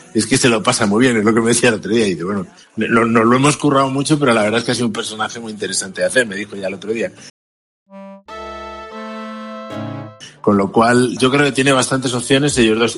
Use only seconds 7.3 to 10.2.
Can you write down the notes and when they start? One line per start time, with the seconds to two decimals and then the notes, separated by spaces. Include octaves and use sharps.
7.89 G3
8.28 C#2 A4 E5
8.92 A3 C5 E5
9.70 A2 C#3 C#4 D#4 C#5